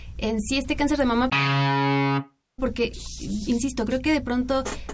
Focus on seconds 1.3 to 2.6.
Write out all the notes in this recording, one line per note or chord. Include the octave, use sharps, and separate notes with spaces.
C#3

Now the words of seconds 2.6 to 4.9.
Porque, insisto, creo que de pronto